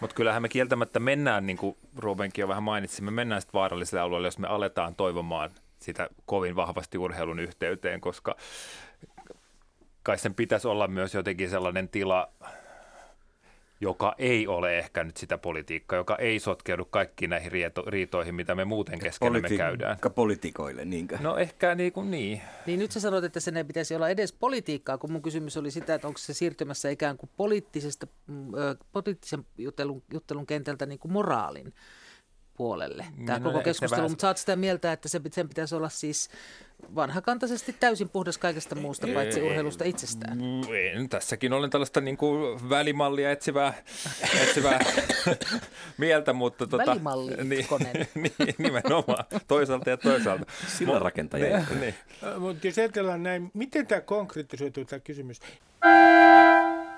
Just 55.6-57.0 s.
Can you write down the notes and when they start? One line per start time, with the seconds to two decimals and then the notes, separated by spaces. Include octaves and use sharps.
55.83 E4 F5 G5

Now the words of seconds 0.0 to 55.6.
Mutta kyllähän me kieltämättä mennään, niin kuin Rubenkin jo vähän mainitsi, me mennään sitten vaaralliselle alueelle, jos me aletaan toivomaan sitä kovin vahvasti urheilun yhteyteen, koska kai sen pitäisi olla myös jotenkin sellainen tila, joka ei ole ehkä nyt sitä politiikkaa, joka ei sotkeudu kaikkiin näihin rieto, riitoihin, mitä me muuten keskenämme Politi- käydään. Politikoille, niinkö? No ehkä niin kuin niin. Niin nyt sä sanoit, että sen ei pitäisi olla edes politiikkaa, kun mun kysymys oli sitä, että onko se siirtymässä ikään kuin poliittisesta, mm, poliittisen juttelun, juttelun kentältä niin kuin moraalin puolelle, tämä no, koko keskustelu, mutta saat sitä mieltä, että se, sen pitäisi olla siis vanhakantaisesti täysin puhdas kaikesta muusta, paitsi urheilusta itsestään. Mm, en, tässäkin olen tällaista niin kuin välimallia etsivää, etsivää mieltä, mutta... Tota, Välimalli niin, niin, nimenomaan, toisaalta ja toisaalta. Sillä rakentajia. Niin. niin. Mutta jos ajatellaan näin, miten tämä konkretisoituu tämä kysymys?